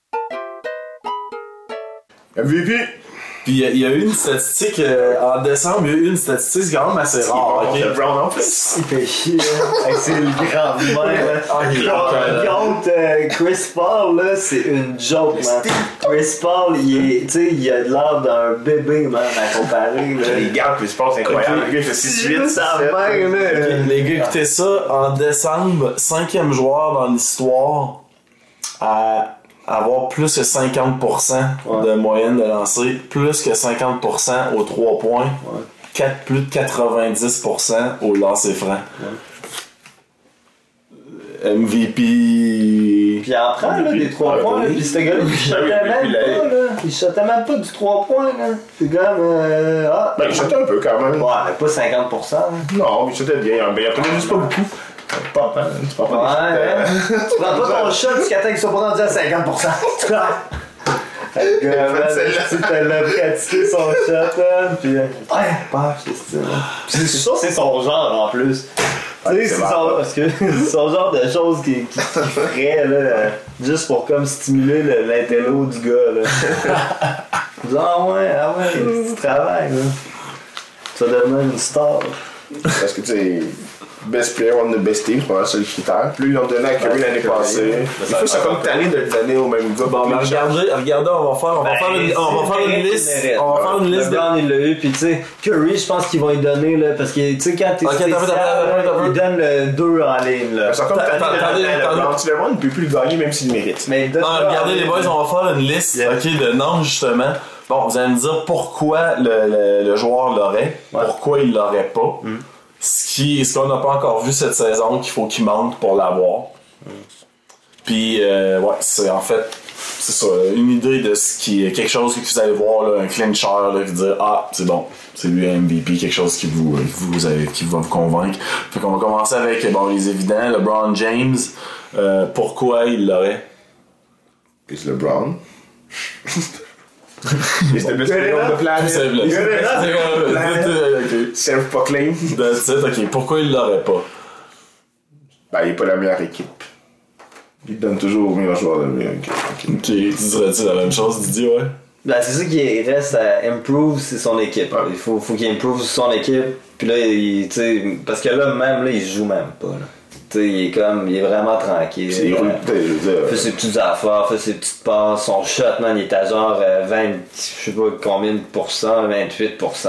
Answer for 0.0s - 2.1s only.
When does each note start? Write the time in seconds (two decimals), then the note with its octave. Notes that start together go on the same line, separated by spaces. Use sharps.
0.13 A#4 A5
0.30 F4 G4 C5 E5
0.64 B4 C5 D#5
1.04 G#4 A#5 B5
1.32 G#4 A#4
1.69 A4 C#5 D5 E5